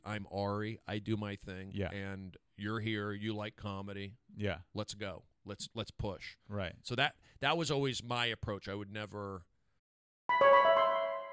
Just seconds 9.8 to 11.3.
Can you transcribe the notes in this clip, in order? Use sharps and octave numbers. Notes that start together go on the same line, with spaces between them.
B5
C#5
B5
E5
C6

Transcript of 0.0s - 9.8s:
I'm Ari. I do my thing. Yeah. And you're here. You like comedy. Yeah. Let's go. Let's let's push. Right. So that that was always my approach. I would never.